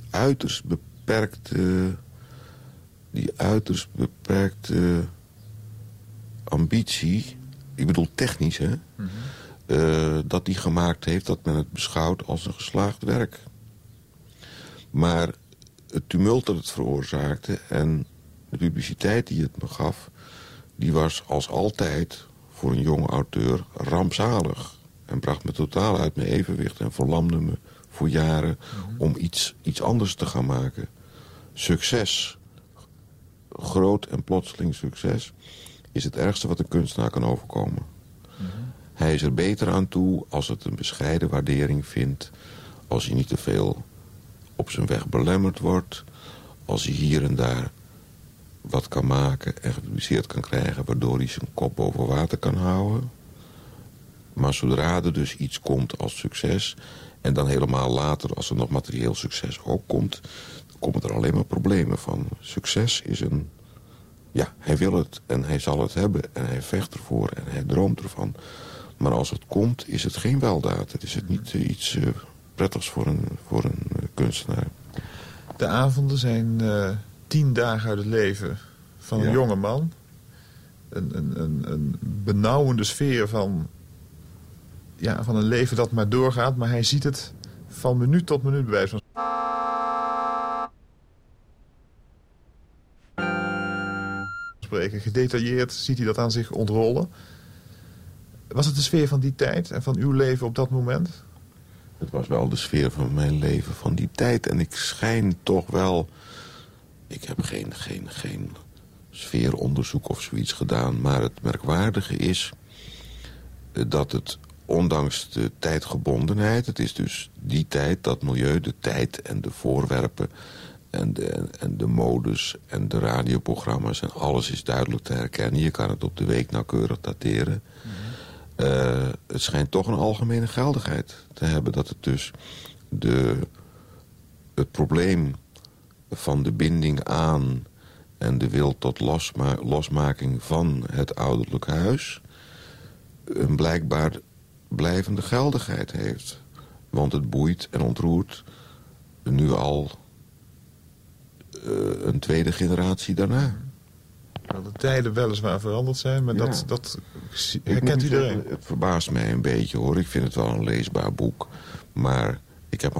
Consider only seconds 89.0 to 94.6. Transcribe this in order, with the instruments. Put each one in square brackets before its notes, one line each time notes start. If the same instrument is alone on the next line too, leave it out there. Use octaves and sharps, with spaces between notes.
[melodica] A#3 C4 A4
[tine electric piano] G2 G5 [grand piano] F3 [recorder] F6